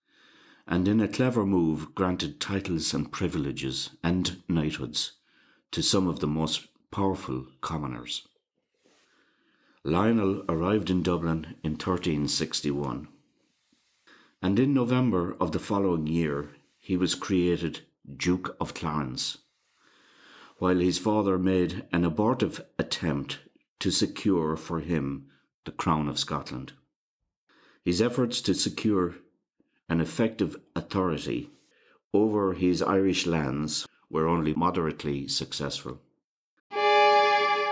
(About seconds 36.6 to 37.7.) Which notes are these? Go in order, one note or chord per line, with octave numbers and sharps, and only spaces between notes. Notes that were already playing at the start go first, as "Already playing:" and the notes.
G#4 D5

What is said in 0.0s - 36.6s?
and in a clever move granted titles and privileges and knighthoods to some of the most powerful commoners. Lionel arrived in Dublin in 1361, and in November of the following year he was created Duke of Clarence, while his father made an abortive attempt to secure for him the crown of Scotland. His efforts to secure an effective authority over his Irish lands were only moderately successful.